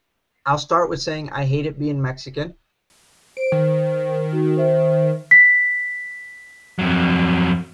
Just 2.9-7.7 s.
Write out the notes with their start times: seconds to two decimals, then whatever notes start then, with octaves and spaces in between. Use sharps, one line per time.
3.37 C5 D7
3.52 D#3
4.33 D#4 F#4
4.57 C5 E5
5.31 B6
6.79 F2 F#3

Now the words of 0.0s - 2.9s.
I'll start with saying I hated being Mexican.